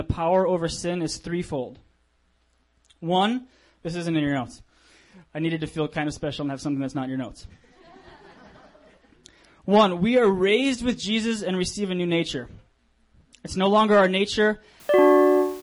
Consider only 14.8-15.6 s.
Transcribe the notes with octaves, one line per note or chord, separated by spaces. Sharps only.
D4 F#4 D5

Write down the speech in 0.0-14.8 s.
power over sin is threefold. One, this isn't in your notes. I needed to feel kind of special and have something that's not in your notes. One, we are raised with Jesus and receive a new nature. It's no longer our nature